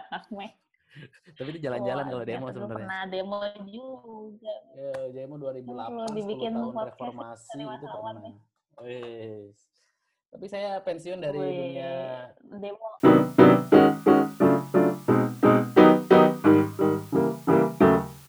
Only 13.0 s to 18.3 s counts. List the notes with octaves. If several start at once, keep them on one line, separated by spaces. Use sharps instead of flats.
C3 D#3 F#3 B3 D4
C3 D#3 F#3 B3 D4
D#3 G#3 C#4 F#4
D#3 G#3 C#4 F#4
C#3 F#3 A3 D4 F4
C#3 F#3 A3 D4 F4
B2 G#3 C4 D#4
B2 G#3 C4 D#4
D#3 F#3 B3 D#4 G4
D#3 F#3 B3 D#4 G4
G#2 D#3 G3
G#2 D#3 G3
C#3 E3 G3 A#3
C#3 E3 G3 A#3
D#2 C#3 F#3 A3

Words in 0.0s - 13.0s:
rame. Tapi itu jalan-jalan kalau demo sebenarnya. Pernah demo juga. Ya, demo 2008 Perlu 10 dibikin tahun podcast reformasi itu pernah. Wes. Tapi saya pensiun dari Wih, dunia demo.